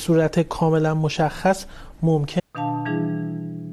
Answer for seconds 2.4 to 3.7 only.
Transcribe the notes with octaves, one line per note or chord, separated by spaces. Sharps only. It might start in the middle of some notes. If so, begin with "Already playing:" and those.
B2 D#3 D4 F5 A5
E3 G3 D4 E4 G#4